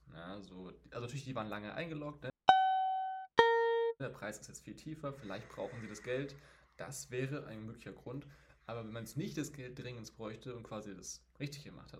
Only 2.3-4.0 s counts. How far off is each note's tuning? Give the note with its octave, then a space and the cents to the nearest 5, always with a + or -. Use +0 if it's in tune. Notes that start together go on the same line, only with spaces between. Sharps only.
F#5 +45
A#4 -15